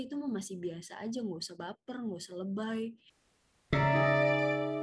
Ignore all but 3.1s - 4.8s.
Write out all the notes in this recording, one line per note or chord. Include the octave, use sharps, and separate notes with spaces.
C#3 D5 E5 A#5
D#4 G#4